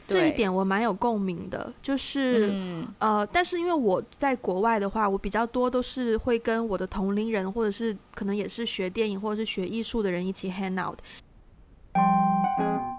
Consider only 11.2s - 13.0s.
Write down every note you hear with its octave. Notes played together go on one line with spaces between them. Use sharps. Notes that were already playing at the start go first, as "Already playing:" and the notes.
F3 G3 G5 C6
F#5
F2 G#3 G#4
B2